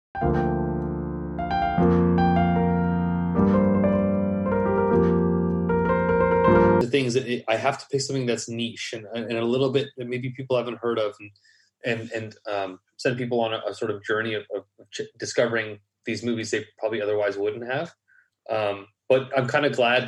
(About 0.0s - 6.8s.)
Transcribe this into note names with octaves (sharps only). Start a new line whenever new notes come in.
G5
D2 D3 F3 A#3 F5
G5
F5
G5
F5
F2 F3 A#3
G5
F5
A#4
G2 G3 A#3 G4
C5
C5
D5
C5
C5
A#4
G4
A#4
F2 F3 A#3 G4
A#4
A#4
C5
A#4
C5
A#4
G2 F3 A#3 C5
A#4